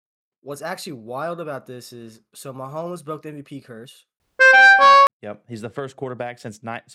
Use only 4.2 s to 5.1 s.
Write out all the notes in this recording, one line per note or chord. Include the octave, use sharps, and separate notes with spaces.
C5
G5
C#5